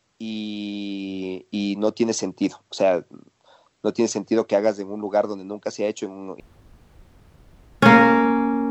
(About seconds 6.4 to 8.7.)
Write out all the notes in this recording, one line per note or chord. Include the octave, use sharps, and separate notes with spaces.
A#3 C#4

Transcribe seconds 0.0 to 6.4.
y, no tiene sentido. O sea, no tiene sentido que hagas en un lugar donde nunca se ha hecho, en un